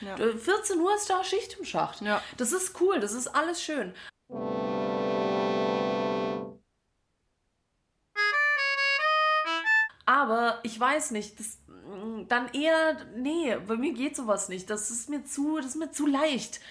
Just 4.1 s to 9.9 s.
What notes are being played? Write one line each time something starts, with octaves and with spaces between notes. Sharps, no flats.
D2 G2 C3 G3 A3 B3
G#4
D5
C#5
C#5
D#5
E4
A5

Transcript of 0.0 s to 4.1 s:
Ja. Du- 14 Uhr ist da Schicht im Schacht. Ja. Das ist cool, das ist alles schön.